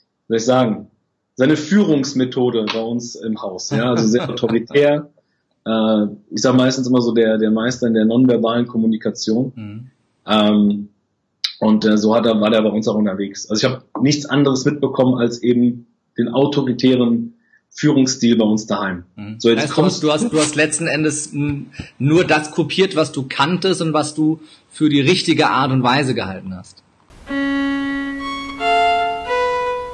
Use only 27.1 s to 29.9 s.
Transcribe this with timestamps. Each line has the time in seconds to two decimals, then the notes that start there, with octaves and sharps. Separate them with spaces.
27.28 C#4
28.20 C#6
28.58 A4 F5
29.26 B4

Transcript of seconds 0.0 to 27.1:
soll ich sagen, seine Führungsmethode bei uns im Haus. Ja, also sehr autoritär. äh, ich sage meistens immer so der der Meister in der nonverbalen Kommunikation. Mhm. Ähm, und äh, so hat er, war der bei uns auch unterwegs. Also ich habe nichts anderes mitbekommen als eben den autoritären Führungsstil bei uns daheim. Mhm. So, jetzt heißt, kommst du hast, du hast letzten Endes nur das kopiert, was du kanntest und was du für die richtige Art und Weise gehalten hast.